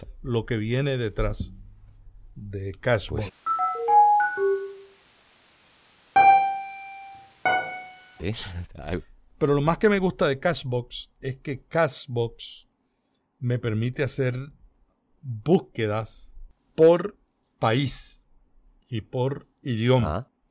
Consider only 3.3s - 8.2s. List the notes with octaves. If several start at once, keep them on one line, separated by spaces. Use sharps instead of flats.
E6
F#5
A#4
G#5
F#6
G4
G5
F#5